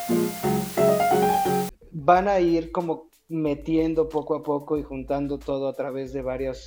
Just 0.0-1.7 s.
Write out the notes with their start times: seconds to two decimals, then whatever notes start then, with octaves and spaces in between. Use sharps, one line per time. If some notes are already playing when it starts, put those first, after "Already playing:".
Already playing: F5
0.09 A#2 F3 G#3
0.43 C#2 C#3 F#3
0.77 C#2 C#3 F#3 E5
0.88 D#5
1.00 F5
1.11 C#2 C#3 F#3 F#5
1.22 G5
1.29 G#5
1.33 G5
1.45 C#3 F#3 G5